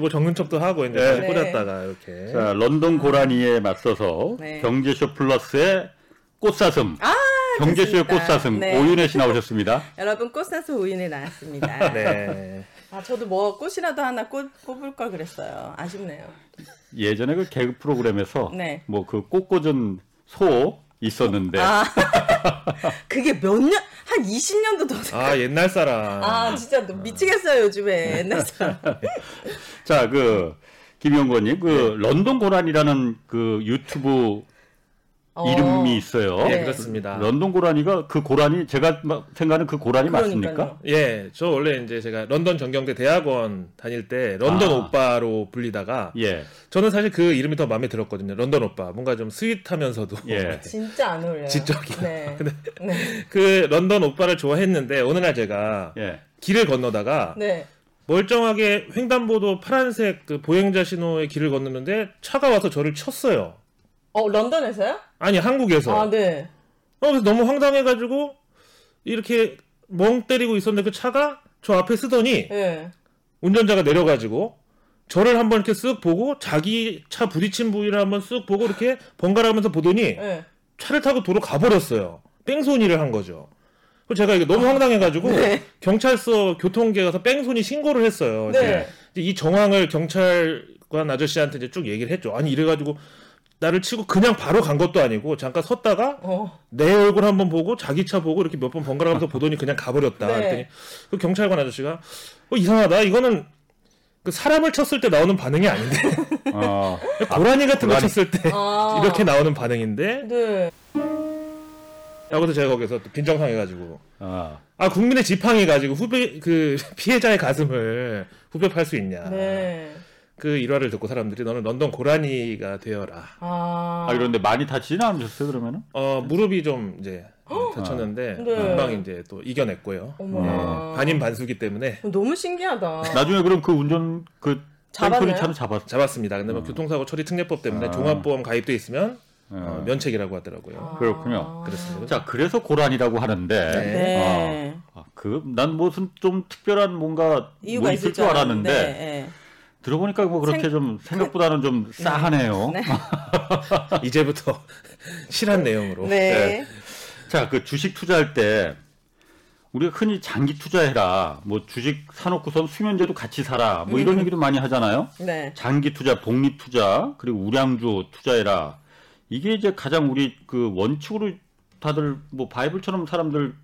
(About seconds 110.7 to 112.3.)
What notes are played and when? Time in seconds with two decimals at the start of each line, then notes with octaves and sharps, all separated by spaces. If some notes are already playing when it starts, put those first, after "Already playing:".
110.95 D4
110.99 D#4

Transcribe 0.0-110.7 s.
뭐 적는 척도 하고 이제 다시 네. 꽂았다가 이렇게. 자, 런던 고라니에 맞서서 네. 경제쇼 플러스의 꽃사슴. 아, 경제쇼의. 꽃사슴 네. 오윤혜 씨 나오셨습니다. 여러분 꽃사슴 오윤에 나왔습니다. 네. 아 저도 뭐 꽃이라도 하나 꽂, 꼽을 걸 그랬어요. 아쉽네요. 예전에 그 개그 프로그램에서 네. 뭐그 꽃꽂은 소 있었는데 아 그게 몇 년? 한 20년도 더 돼. 아 옛날 사람. 아 진짜 너 미치겠어요 요즘에 옛날 사람. 자, 그 김영권님 그 네. 런던 고라니라는 그 유튜브 어. 이름이 있어요. 네, 네. 그렇습니다. 런던 고라니가 그 고라니 제가 막 생각하는 그 고라니 맞습니까? 그러니까요. 예, 저 원래 이제 제가 런던 정경대 대학원 다닐 때 런던 아. 오빠로 불리다가 예. 저는 사실 그 이름이 더 마음에 들었거든요. 런던 오빠. 뭔가 좀 sweet하면서도 예. 진짜 안 어울려요. 지적이야. 네. 네. 그 런던 오빠를 좋아했는데 어느 날 제가 예. 길을 건너다가 네. 멀쩡하게 횡단보도 파란색 그 보행자 신호의 길을 건너는데 차가 와서 저를 쳤어요. 어 런던에서요? 아니 한국에서. 아 네. 어, 그래서 너무 황당해가지고 이렇게 멍 때리고 있었는데 그 차가 저 앞에 쓰더니 네. 운전자가 내려가지고 저를 한번 이렇게 쓱 보고 자기 차 부딪힌 부위를 한번 쓱 보고 이렇게 번갈아 가면서 보더니 네. 차를 타고 도로 가버렸어요. 뺑소니를 한 거죠. 그래서 제가 이게 너무 황당해가지고 네. 경찰서 교통계 가서 뺑소니 신고를 했어요. 네. 이제 이 정황을 경찰관 아저씨한테 이제 쭉 얘기를 했죠. 아니 이래가지고 나를 치고 그냥 바로 간 것도 아니고 잠깐 섰다가 어. 내 얼굴 한번 보고 자기 차 보고 이렇게 몇번 번갈아가면서 보더니 그냥 가버렸다. 네. 그랬더니 그 경찰관 아저씨가 어 이상하다. 이거는 그 사람을 쳤을 때 나오는 반응이 아닌데 어. 고라니 같은 거 고라니. 쳤을 때 아. 이렇게 나오는 반응인데. 네.